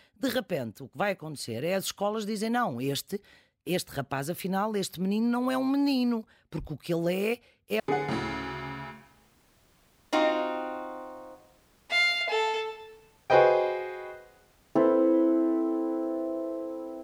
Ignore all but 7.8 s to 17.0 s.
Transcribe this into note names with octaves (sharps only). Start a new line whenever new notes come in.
D3 G#4 F#5
D2 A2 C#3
C4 D#4 F4 F#4
F5
A4
F#4 G#4 B4 C5 D#5 G5
C4 E4 A4 B4